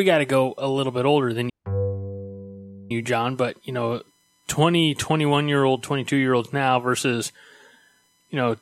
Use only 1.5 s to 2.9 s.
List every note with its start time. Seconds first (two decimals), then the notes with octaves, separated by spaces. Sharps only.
1.66 G2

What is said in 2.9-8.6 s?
you john but you know 20 21 year old 22 year olds now versus you know